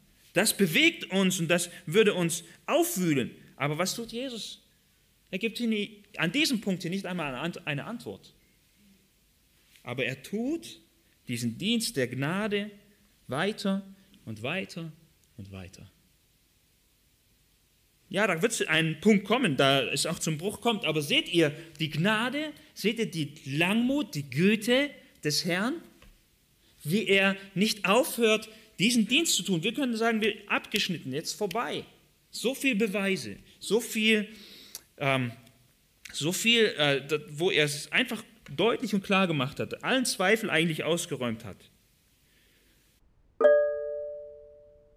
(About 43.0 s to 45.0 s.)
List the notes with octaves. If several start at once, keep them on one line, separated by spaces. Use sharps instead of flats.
A4 D5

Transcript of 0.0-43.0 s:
Das bewegt uns und das würde uns aufwühlen. Aber was tut Jesus? Er gibt hier an diesem Punkt hier nicht einmal eine Antwort. Aber er tut diesen Dienst der Gnade weiter und weiter und weiter. Ja, da wird ein Punkt kommen, da es auch zum Bruch kommt. Aber seht ihr die Gnade, seht ihr die Langmut, die Güte des Herrn, wie er nicht aufhört, diesen Dienst zu tun. Wir können sagen, wir abgeschnitten, jetzt vorbei. So viel Beweise, so viel, ähm, so viel, äh, wo er es einfach deutlich und klar gemacht hat, allen Zweifel eigentlich ausgeräumt hat.